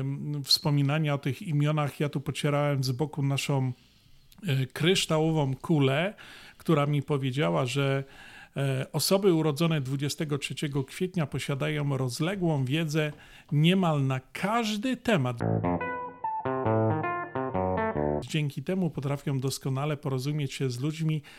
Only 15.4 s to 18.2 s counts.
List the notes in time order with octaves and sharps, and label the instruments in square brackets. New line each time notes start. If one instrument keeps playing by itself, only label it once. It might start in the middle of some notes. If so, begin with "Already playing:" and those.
[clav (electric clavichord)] A1
F2
B4
A5
C3
A2
D#3
F4
C3
F#2
A3
D2